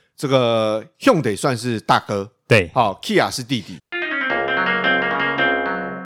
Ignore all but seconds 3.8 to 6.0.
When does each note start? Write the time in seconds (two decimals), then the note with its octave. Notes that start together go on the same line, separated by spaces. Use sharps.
3.92 F4
4.02 D#4
4.11 C#4
4.21 C4
4.30 C#2 A#3
4.48 C4
4.57 F#3
4.66 A#3
4.84 C#2 C4
5.02 A#3
5.11 C#3
5.20 A#3
5.38 C#2 C4
5.66 F#3